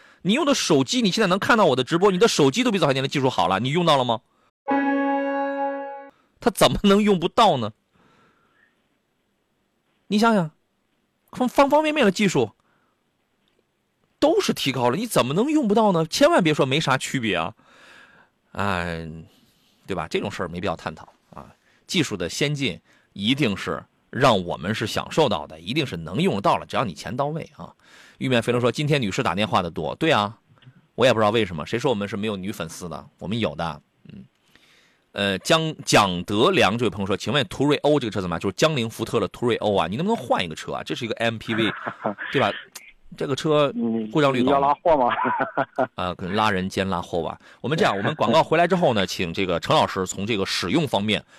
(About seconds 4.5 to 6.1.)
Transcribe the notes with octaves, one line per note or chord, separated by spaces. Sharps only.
C#4 B4 C#5 G#5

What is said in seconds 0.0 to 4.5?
你用的手机，你现在能看到我的直播，你的手机都比早些年的技术好了，你用到了吗？